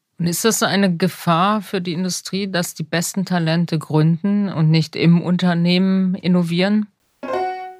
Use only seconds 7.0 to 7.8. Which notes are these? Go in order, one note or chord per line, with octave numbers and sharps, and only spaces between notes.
C#4
C5
F#4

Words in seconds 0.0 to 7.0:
Und ist das eine Gefahr für die Industrie, dass die besten Talente gründen und nicht im Unternehmen innovieren?